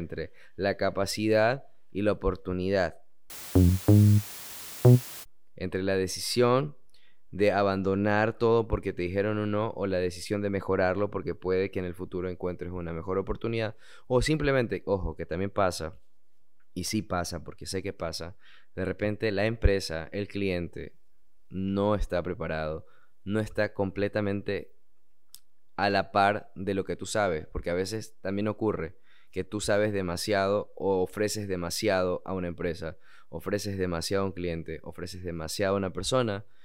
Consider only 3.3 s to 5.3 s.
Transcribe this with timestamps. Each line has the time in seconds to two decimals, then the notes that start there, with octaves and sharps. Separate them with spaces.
3.55 F#2
3.63 F2
3.70 F#2
3.88 G#2
4.85 B2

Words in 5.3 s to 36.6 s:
entre la decisión de abandonar todo porque te dijeron o no, o la decisión de mejorarlo porque puede que en el futuro encuentres una mejor oportunidad, o simplemente, ojo, que también pasa, y sí pasa, porque sé que pasa, de repente la empresa, el cliente, no está preparado, no está completamente a la par de lo que tú sabes, porque a veces también ocurre que tú sabes demasiado o ofreces demasiado a una empresa, ofreces demasiado a un cliente, ofreces demasiado a una persona,